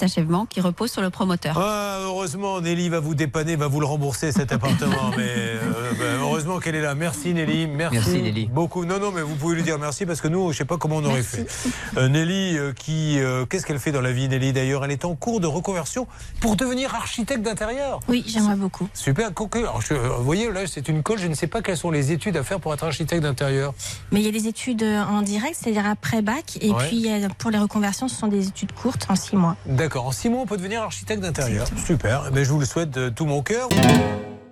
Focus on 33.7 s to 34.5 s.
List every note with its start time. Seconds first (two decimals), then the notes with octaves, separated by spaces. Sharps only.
33.71 G3
33.77 C3
33.83 B2
33.89 D3
33.95 G#2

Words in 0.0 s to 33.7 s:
achèvement qui repose sur le promoteur. Ah, heureusement, Nelly va vous dépanner, va vous le rembourser cet appartement. mais euh, ben, heureusement qu'elle est là. Merci Nelly, merci, Merci, Nelly. beaucoup. Non, non, mais vous pouvez lui dire merci parce que nous, je sais pas comment on aurait Merci. fait. Euh, Nelly, euh, qui, euh, qu'est-ce qu'elle fait dans la vie, Nelly? D'ailleurs, elle est en cours de reconversion pour devenir architecte d'intérieur. Oui, j'aimerais beaucoup. Super, cocu. Alors, je- euh, vous voyez, là, c'est une colle. Je ne sais pas quelles sont les études à faire pour être architecte d'intérieur. Mais il y a des études euh, en direct, c'est-à-dire après bac, et Ouais. puis a- pour les reconversions, ce sont des études courtes en six mois. D'accord. En six mois, on peut devenir architecte d'intérieur. Super. Mais je vous le souhaite de tout mon cœur.